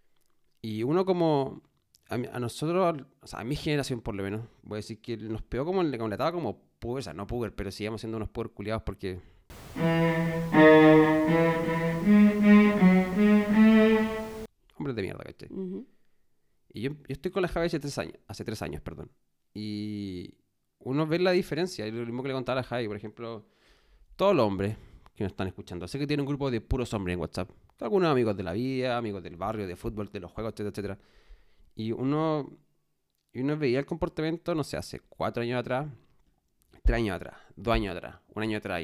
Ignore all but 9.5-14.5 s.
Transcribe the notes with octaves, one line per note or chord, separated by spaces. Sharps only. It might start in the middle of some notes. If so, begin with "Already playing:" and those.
E3
D#3
E3
E3
G#3
G#3
F#3
G#3
A3